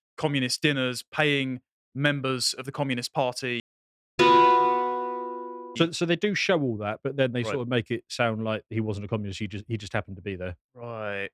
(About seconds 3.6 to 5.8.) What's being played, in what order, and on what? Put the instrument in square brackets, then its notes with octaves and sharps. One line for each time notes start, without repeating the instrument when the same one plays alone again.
[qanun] B3 F4 F#4 B4